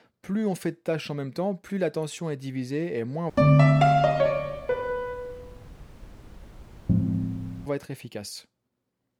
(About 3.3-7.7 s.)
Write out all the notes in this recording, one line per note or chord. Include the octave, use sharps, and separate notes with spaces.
D3 F3 A3 C4 D5
E5
F5
D#5
C#5
D5
B4
A2 F3 G#3 C4